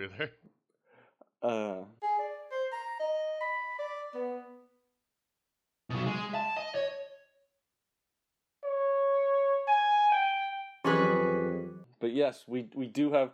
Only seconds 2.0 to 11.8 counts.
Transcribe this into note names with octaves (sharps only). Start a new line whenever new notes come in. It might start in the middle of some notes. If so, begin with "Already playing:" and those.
G#4
D5
C5
A#5
D#5
B5
D5
B3
B2 F#3
G#3
A5
D#5
C#5
C#5
G#5
G5
F2 E3 F#3 C#4 G4 G#4 B4 B6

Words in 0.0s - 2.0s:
either. uh,